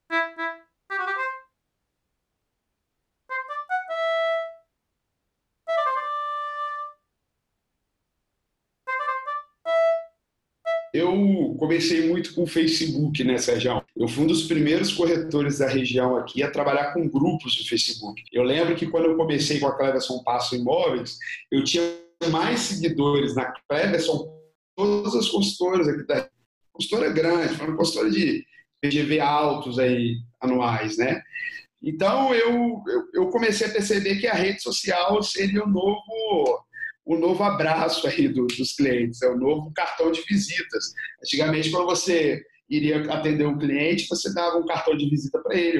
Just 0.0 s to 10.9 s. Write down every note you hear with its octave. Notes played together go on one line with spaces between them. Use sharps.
E4
E4
G4
F#4
G4
C5
C5
D5
F#5
E5
E5
D5
C5
D5
C5
D5
C5
D5
E5
E5